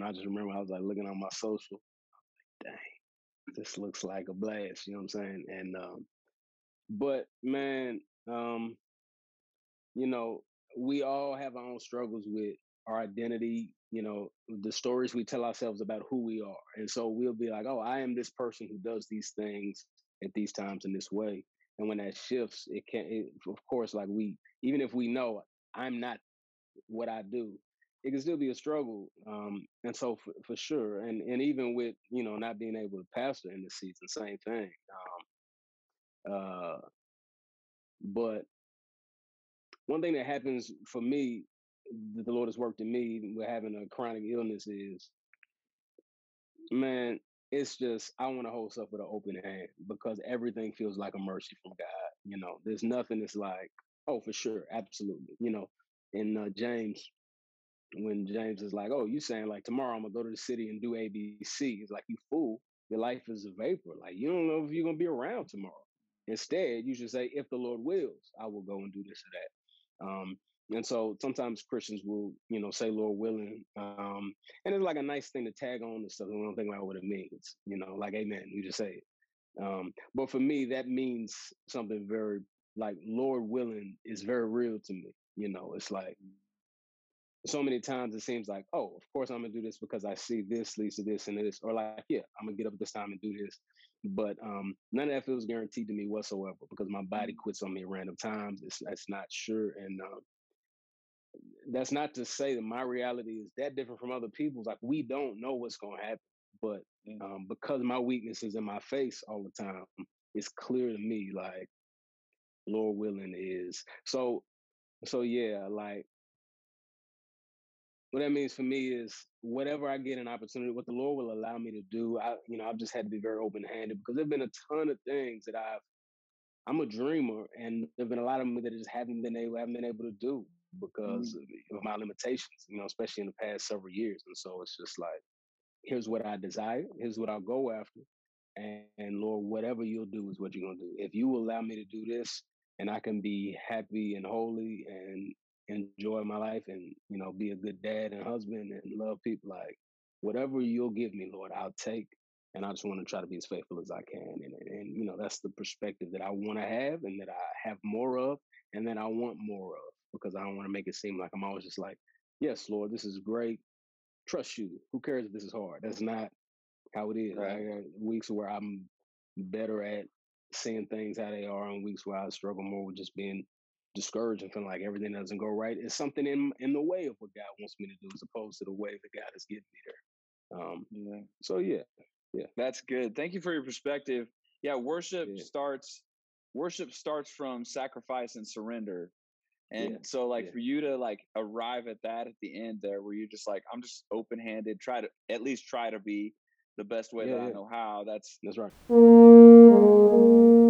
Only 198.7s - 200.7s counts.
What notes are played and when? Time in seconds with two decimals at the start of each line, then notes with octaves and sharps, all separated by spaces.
198.91 A#3
199.71 G#3
200.10 A#3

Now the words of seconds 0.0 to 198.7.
I just remember I was like looking on my social, like, dang, this looks like a blast, you know what I'm saying? And um, but man, um, you know, we all have our own struggles with our identity you know the stories we tell ourselves about who we are and so we'll be like oh i am this person who does these things at these times in this way and when that shifts it can it, of course like we even if we know I'm not what I do, it can still be a struggle. Um, and so for, for sure, and and even with you know not being able to pastor in the season, same thing. Um, uh, but one thing that happens for me, that the Lord has worked in me with having a chronic illness is, man, it's just I want to hold stuff with an open hand because everything feels like a mercy from God. You know, there's nothing that's like, oh, for sure, absolutely. You know, in uh, James, when James is like, oh, you saying like tomorrow I'm gonna go to the city and do ABC? He's like, you fool, your life is a vapor. Like you don't know if you're gonna be around tomorrow. Instead, you should say, if the Lord wills, I will go and do this or that. Um, and so sometimes Christians will, you know, say Lord willing. Um, and it's like a nice thing to tag on and stuff. We don't think about what it means, you know, like amen. You just say it. Um, but for me, that means something very like Lord willing is very real to me. You know, it's like so many times it seems like, oh, of course I'm gonna do this because I see this leads to this and this, or like, yeah, I'm gonna get up at this time and do this. But um, none of that feels guaranteed to me whatsoever because my body mm. quits on me at random times. It's it's not sure, and um, that's not to say that my reality is that different from other people's. Like we don't know what's gonna happen, but um, because my weakness is in my face all the time, it's clear to me. Like Lord willing is so. So yeah, like what that means for me is whatever I get an opportunity, what the Lord will allow me to do, I you know I've just had to be very open handed because there've been a ton of things that I've I'm a dreamer and there've been a lot of them that I just haven't been able haven't been able to do because mm. of my limitations, you know, especially in the past several years. And so it's just like, here's what I desire, here's what I'll go after. And, and Lord, whatever you'll do is what you're gonna do. If you allow me to do this and I can be happy and holy and enjoy my life and you know be a good dad and husband and love people like whatever you'll give me lord i'll take and i just want to try to be as faithful as i can and, and you know that's the perspective that i want to have and that i have more of and that i want more of because i don't want to make it seem like i'm always just like yes lord this is great trust you who cares if this is hard that's not how it is right. I, uh, weeks where i'm better at seeing things how they are and weeks where i struggle more with just being discouraged and feeling like everything doesn't go right is something in in the way of what God wants me to do, as opposed to the way that God is getting me there. Um, yeah. So yeah, yeah, that's good. Thank you for your perspective. Yeah, worship yeah. starts. Worship starts from sacrifice and surrender, and yeah. so like yeah. for you to like arrive at that at the end there, where you're just like, I'm just open handed. Try to at least try to be the best way that I know how. That's that's right.